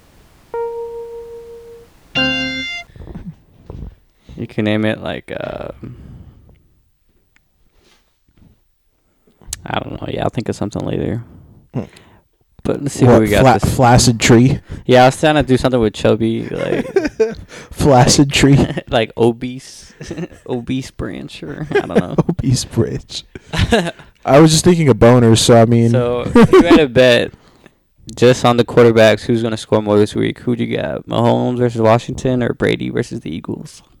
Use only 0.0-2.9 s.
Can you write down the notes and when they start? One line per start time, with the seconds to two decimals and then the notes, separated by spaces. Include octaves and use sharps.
0.54 A#4
2.16 D2 C4 F5 G6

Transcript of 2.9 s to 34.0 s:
you can name it like. Uh, I don't know. Yeah, I'll think of something later. Hmm. But let's see What, we got. fla- this- flaccid Tree? yeah, I was trying to do something with Chubby, like Flaccid Tree? like obese, obese branch, or I don't know. Obese branch. I was just thinking of boners, so I mean. So you had a bet just on the quarterbacks, who's going to score more this week? Who'd you got? Mahomes versus Washington or Brady versus the Eagles?